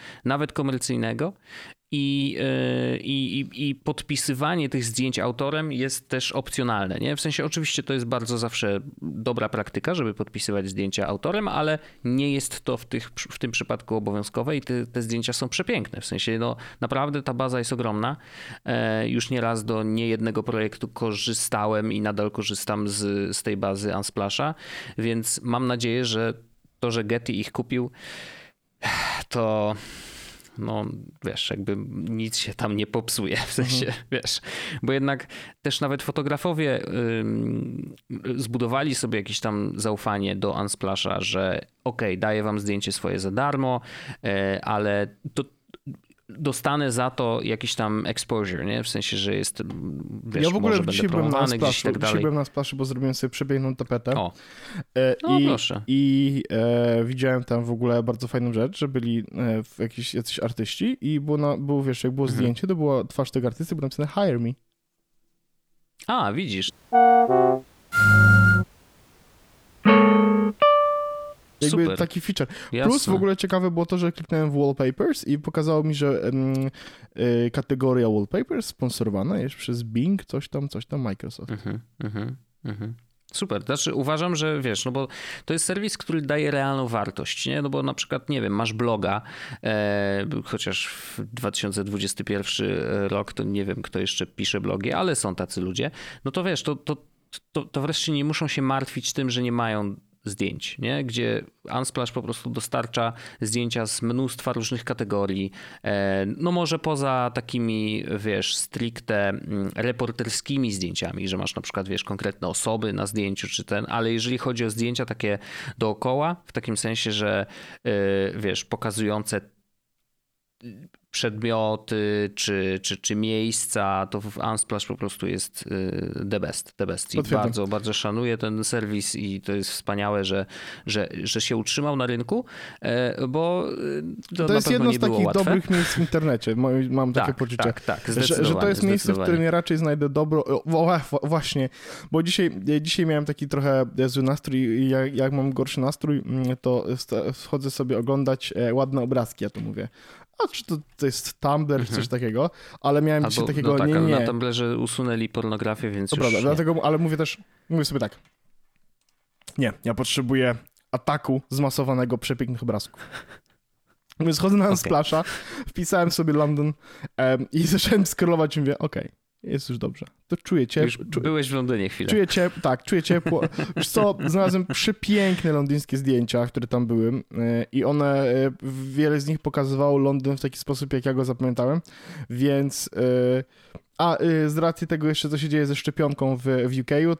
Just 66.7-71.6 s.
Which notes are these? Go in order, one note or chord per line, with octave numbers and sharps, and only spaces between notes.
A#3 F#5
C3 F#4
G#1 G#2 F#3 F6
G#3 A#3 A4 C#5
D5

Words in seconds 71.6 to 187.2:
Jakby super. taki feature. Jasne. Plus w ogóle ciekawe było to, że kliknąłem w wallpapers i pokazało mi, że um, y, kategoria wallpapers sponsorowana jest przez Bing, coś tam, coś tam, Microsoft. Mhm, mhm, mhm. Super, znaczy uważam, że wiesz, no bo to jest serwis, który daje realną wartość, nie? No bo na przykład, nie wiem, masz bloga, e, chociaż w 2021 rok to nie wiem, kto jeszcze pisze blogi, ale są tacy ludzie, no to wiesz, to, to, to, to wreszcie nie muszą się martwić tym, że nie mają zdjęć, nie? gdzie Unsplash po prostu dostarcza zdjęcia z mnóstwa różnych kategorii. E, no może poza takimi, wiesz, stricte mm, reporterskimi zdjęciami, że masz na przykład, wiesz, konkretne osoby na zdjęciu czy ten, ale jeżeli chodzi o zdjęcia takie dookoła, w takim sensie, że e, wiesz, pokazujące przedmioty czy, czy, czy miejsca, to w Unsplash po prostu jest y, the best, the best. I bardzo, bardzo szanuję ten serwis i to jest wspaniałe, że, że, że się utrzymał na rynku, e, bo y, to, to jest jedno z takich łatwe. dobrych miejsc w internecie, mam takie tak, poczucie. Tak, tak, że, że to jest miejsce, w którym ja raczej znajdę dobro, o, właśnie, bo dzisiaj, dzisiaj miałem taki trochę zły nastrój jak, jak mam gorszy nastrój, mm, to wchodzę sobie oglądać e, ładne obrazki, ja to mówię a czy to, to jest Tumblr, mhm. coś takiego, ale miałem Albo, dzisiaj takiego, no tak, nie, nie. na Tumblrze usunęli pornografię, więc to prawda, nie. dlatego, ale mówię też, mówię sobie tak, nie, ja potrzebuję ataku zmasowanego przepięknych obrazków. Więc chodzę na Unsplasha, okay. wpisałem sobie London um, i zacząłem scrollować i mówię, okej, okay, jest już dobrze. To czuję ciepło. Czu... Byłeś w Londynie chwilę. Czuję ciepło, tak, czuję ciepło. Wiesz co, znalazłem przepiękne londyńskie zdjęcia, które tam były e, i one, e, wiele z nich pokazywało Londyn w taki sposób, jak ja go zapamiętałem, więc... E, a z racji tego jeszcze, co się dzieje ze szczepionką w, w UK,